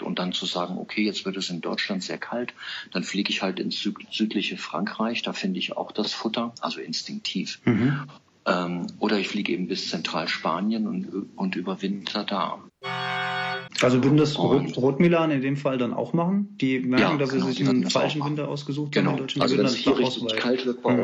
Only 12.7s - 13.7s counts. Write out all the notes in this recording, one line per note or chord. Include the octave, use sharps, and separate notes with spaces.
C3 F3 F#5 C#6 F#6